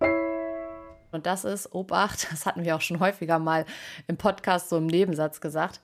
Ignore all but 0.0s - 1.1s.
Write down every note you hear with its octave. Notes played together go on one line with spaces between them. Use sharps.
E4 C#5 E5 C7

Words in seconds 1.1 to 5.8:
und das ist, Obacht, das hatten wir auch schon häufiger mal im Podcast so im Nebensatz gesagt,